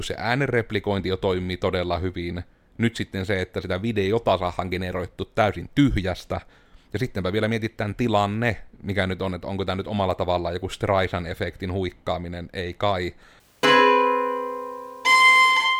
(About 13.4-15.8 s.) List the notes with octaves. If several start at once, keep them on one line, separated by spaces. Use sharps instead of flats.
C4 G#4 B4
C6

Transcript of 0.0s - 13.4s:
kun se äänenreplikointi jo toimii todella hyvin, nyt sitten se, että sitä videota saadaan generoittu täysin tyhjästä, ja sittenpä vielä mietitään tilanne, mikä nyt on, että onko tämä nyt omalla tavallaan joku Streisand-efektin huikkaaminen, ei kai.